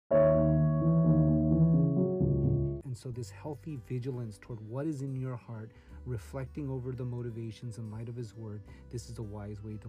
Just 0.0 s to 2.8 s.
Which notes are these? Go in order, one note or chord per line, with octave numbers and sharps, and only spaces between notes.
D#2 C#5 E5
D#2
D#2
E3
D#2
D#2
E3
C#3
F#3
C#2
C#2